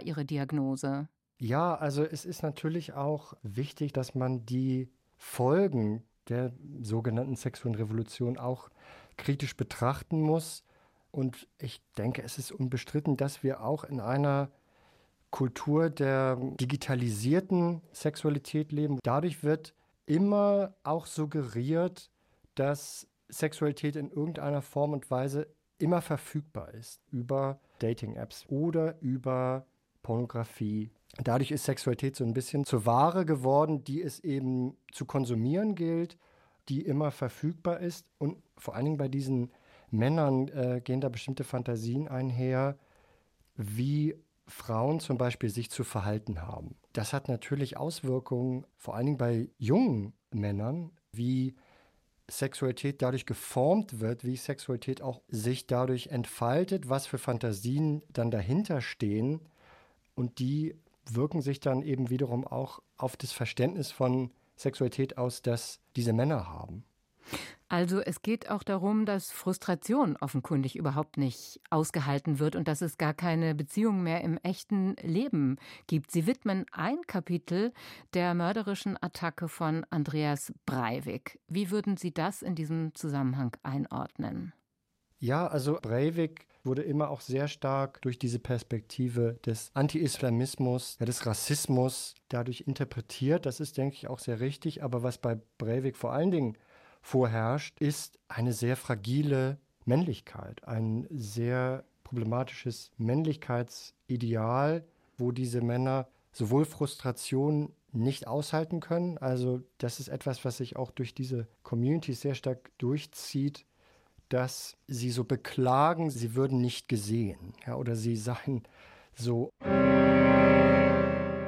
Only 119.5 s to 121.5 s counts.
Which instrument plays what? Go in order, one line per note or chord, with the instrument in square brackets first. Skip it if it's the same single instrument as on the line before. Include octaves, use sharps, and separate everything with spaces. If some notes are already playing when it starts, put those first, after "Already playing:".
[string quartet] E2 C3 D#3 G3 C4 C#5